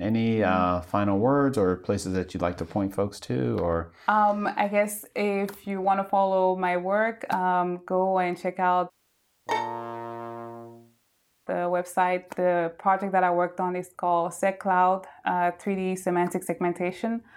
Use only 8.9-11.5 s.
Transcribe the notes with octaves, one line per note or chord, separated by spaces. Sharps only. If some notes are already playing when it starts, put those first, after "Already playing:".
A#2 A4 A#5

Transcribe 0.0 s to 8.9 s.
Any uh, final words or places that you'd like to point folks to, or? Um, I guess if you want to follow my work, um, go and check out